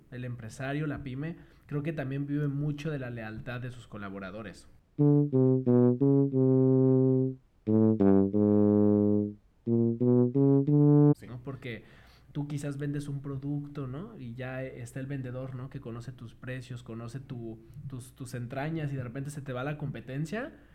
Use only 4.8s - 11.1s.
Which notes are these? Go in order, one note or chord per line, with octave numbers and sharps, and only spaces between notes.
D3
C3
B2
C#3
C3
A2
G2
G#2
A#2
B2
C#3
D3